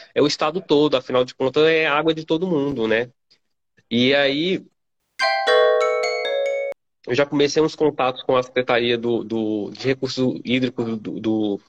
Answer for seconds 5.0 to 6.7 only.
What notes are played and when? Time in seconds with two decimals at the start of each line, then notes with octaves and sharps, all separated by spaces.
5.19 E5 F5 G5 C6 G6 C7
5.47 A4 B4 D#5 C#6 G6 A6
5.81 E6 C#7
6.03 F5 C#7
6.25 C#5
6.46 C#7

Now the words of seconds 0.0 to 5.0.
é o Estado todo, afinal de contas é água de todo mundo, né? E aí